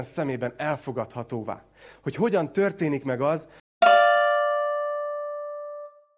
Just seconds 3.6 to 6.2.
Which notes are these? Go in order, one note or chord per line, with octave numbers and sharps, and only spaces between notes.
D5 F5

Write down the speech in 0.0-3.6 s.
szemében elfogadhatóvá. Hogy hogyan történik meg az,